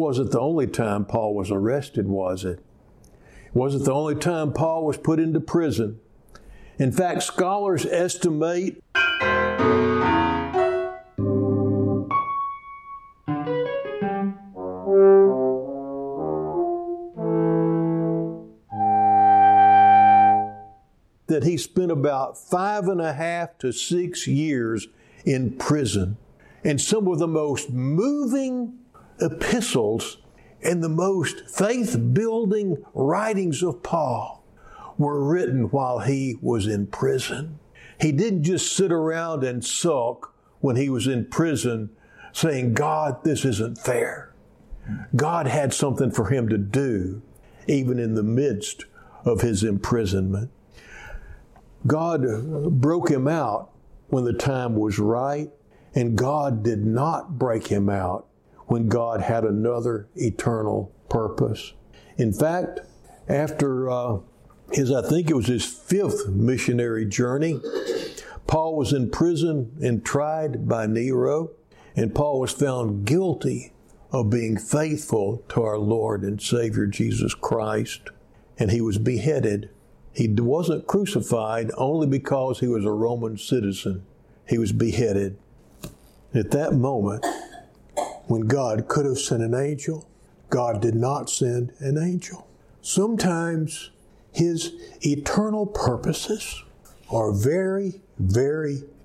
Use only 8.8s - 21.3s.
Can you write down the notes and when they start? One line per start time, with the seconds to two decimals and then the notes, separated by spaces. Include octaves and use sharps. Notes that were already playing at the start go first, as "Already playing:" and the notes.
8.95 F6 G6 D7 D#7 F#7
9.20 E1 C5 B6
9.58 F#2 B2 A3
10.01 E2 C#3
10.53 F#4 E5
11.18 G#2 C#3 G3 C4 D4
12.11 C#6
13.28 D3
13.47 B4
13.66 C#5
13.85 G#4
14.02 G3
14.54 F#2
14.84 G3
15.25 C3
15.60 C#3
16.15 D#2
16.53 F4
17.17 E3 A3
18.72 G#2 G5